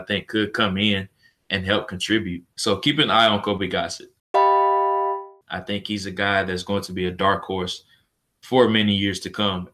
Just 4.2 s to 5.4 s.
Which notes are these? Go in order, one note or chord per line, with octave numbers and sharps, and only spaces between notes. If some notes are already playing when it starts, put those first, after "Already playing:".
G4 D#5 F5 G5 B5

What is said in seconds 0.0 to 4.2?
think could come in and help contribute. So keep an eye on Colby Gossett.